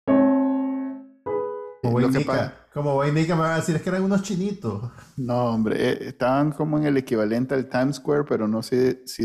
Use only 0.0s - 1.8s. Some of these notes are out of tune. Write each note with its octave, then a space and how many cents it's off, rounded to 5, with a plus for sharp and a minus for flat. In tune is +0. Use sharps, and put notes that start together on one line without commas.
A3 -25 C4 +30 C#5 +0
G#4 +0 B4 +0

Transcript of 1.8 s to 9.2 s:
Como lo que como me va a decir, es que eran unos chinitos. No, hombre, eh, estaban como en el equivalente al Times Square, pero no sé si